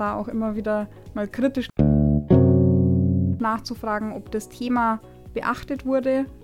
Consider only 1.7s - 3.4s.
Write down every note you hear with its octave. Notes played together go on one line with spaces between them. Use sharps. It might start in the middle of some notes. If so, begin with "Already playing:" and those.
D2
F#2 C3 F#3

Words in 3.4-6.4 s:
nachzufragen, ob das Thema beachtet wurde,